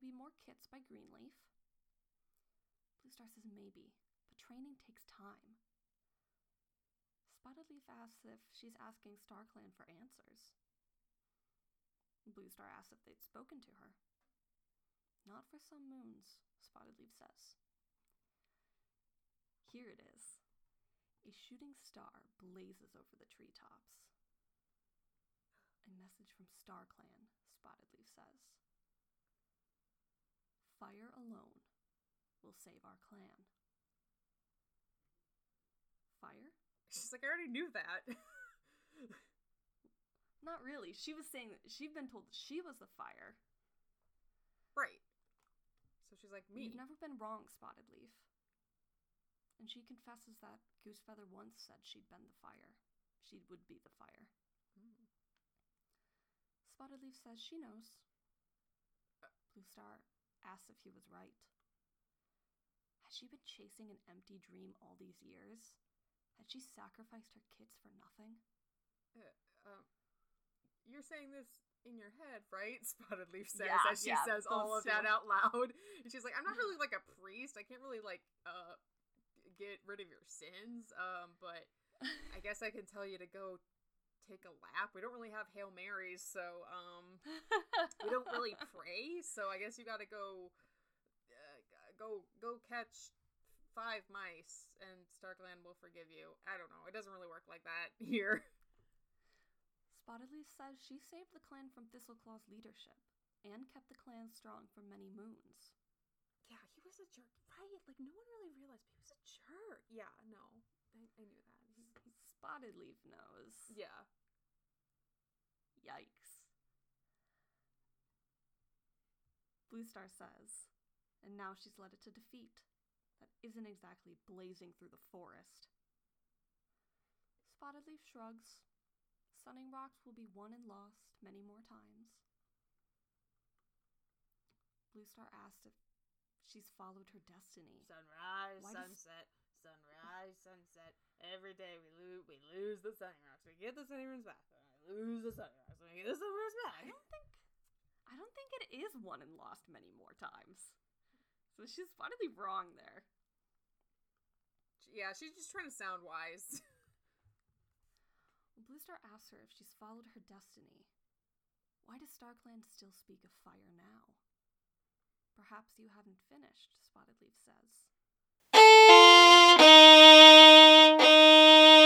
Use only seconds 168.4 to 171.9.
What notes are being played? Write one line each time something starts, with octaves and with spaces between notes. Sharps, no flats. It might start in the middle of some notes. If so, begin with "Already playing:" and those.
A4
F4
D#4
D#4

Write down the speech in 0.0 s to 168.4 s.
be more kits by Greenleaf. Bluestar says maybe, but training takes time. Spotted Leaf asks if she's asking StarClan for answers. Bluestar asks if they'd spoken to her. Not for some moons, Spotted Leaf says. Here it is. A shooting star blazes over the treetops. A message from StarClan, Spotted Leaf says. Fire alone will save our clan. Fire? She's like, I already knew that. Not really. She was saying that she'd been told that she was the fire. right. So she's like, me. You've never been wrong, Spotted Leaf. And she confesses that Goosefeather once said she'd been the fire. She would be the fire. Hmm. Spotted Leaf says she knows. Blue Star asks if he was right. Has she been chasing an empty dream all these years? Had she sacrificed her kits for nothing? Uh, um, you're saying this in your head, right? Spotted Leaf says Yeah, as she yeah, says all of that out loud. And she's like, I'm not really like a priest. I can't really like uh get rid of your sins. Um, but I guess I can tell you to go take a lap. We don't really have Hail Marys, so um we don't really pray. So I guess you got to go uh, go go catch five mice and StarClan will forgive you. I don't know. It doesn't really work like that here. Spotted Leaf says she saved the clan from Thistleclaw's leadership and kept the clan strong for many moons. Yeah, he was a jerk, right? Like no one really realized he was a jerk. Yeah, no, I, I knew that. He, he, Spotted Leaf knows. yeah, Yikes. Blue Star says, and now she's led it to defeat. That isn't exactly blazing through the forest. Spotted Leaf shrugs. Sunning Rocks will be won and lost many more times. Blue Star asked if she's followed her destiny. sunrise, Why does- sunset, sunrise, sunset. Every day we lose, we lose the sunning rocks. We get the sunning rocks back. I lose the sunning rocks. We get the sunning rocks I don't think I don't think it is won and lost many more times. So she's spotted Leaf wrong there. Yeah, she's just trying to sound wise. Blue Star asks her if she's followed her destiny. Why does StarClan still speak of fire now? Perhaps you haven't finished, Spotted Leaf says.